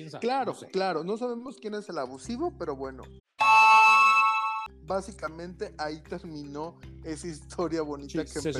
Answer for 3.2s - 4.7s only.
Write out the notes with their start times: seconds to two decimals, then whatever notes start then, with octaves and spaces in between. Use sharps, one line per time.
3.41 A5 C#6 E6